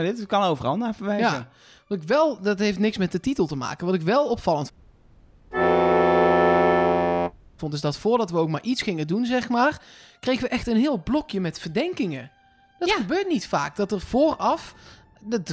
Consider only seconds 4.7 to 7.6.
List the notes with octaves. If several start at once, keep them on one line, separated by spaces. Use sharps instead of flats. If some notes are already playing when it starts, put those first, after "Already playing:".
F2 B3 F#4 A4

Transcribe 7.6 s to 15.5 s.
vond, is dat voordat we ook maar iets gingen doen, zeg maar, kregen we echt een heel blokje met verdenkingen. Dat gebeurt niet vaak. Dat er vooraf, dat